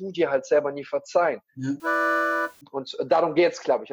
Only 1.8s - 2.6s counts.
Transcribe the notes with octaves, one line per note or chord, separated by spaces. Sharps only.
E4 B4 D5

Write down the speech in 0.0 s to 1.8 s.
du dir halt selber nie verzeihen. Ja.